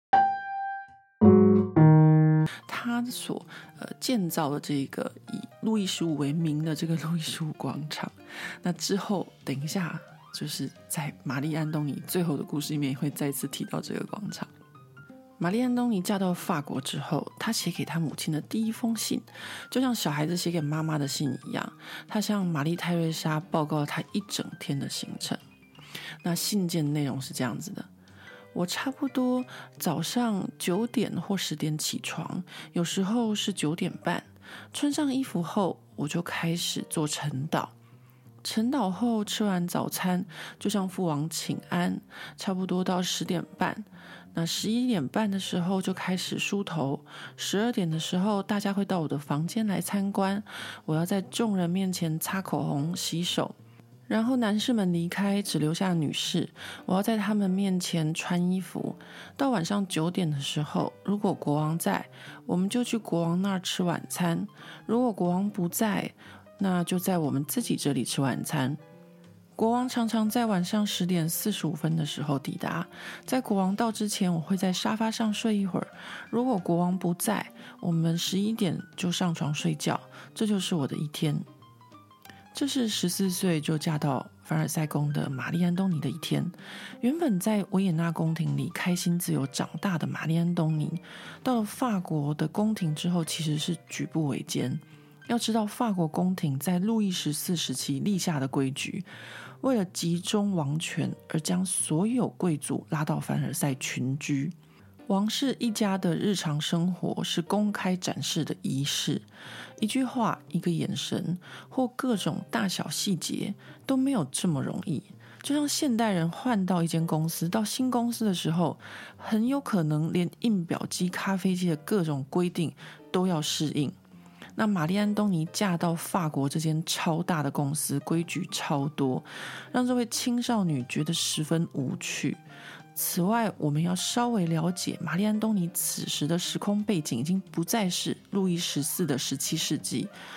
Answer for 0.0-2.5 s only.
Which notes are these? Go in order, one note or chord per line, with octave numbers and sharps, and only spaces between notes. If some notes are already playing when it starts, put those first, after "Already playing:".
G5
G#2 F#3
D#3